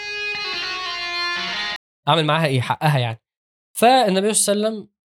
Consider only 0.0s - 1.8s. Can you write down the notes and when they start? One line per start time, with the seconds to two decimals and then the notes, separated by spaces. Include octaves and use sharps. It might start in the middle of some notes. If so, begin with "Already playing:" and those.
Already playing: G#4
0.35 G#4
0.44 F#4
0.54 F4
0.62 F#4
0.86 F4
1.37 F#3
1.48 A#3
1.53 G#3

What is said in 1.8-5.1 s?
أعمل معاها إيه؟ حقها يعني. فالنبي صلى الله عليه وسلم